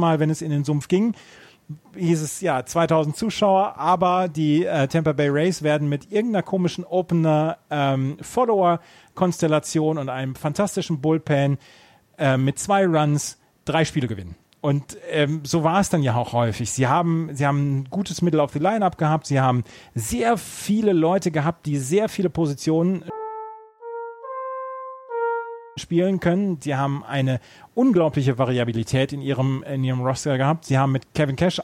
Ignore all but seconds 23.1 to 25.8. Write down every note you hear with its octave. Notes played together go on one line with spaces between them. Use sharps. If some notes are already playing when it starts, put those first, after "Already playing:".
Already playing: A4
A#4
C5
A#4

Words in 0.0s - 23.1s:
Mal, wenn es in den Sumpf ging, hieß es ja 2000 Zuschauer, aber die äh, Tampa Bay Rays werden mit irgendeiner komischen Opener ähm, Follower Konstellation und einem fantastischen Bullpen äh, mit zwei Runs drei Spiele gewinnen. Und ähm, so war es dann ja auch häufig. Sie haben, sie haben ein gutes Mittel auf die Line-Up gehabt. Sie haben sehr viele Leute gehabt, die sehr viele Positionen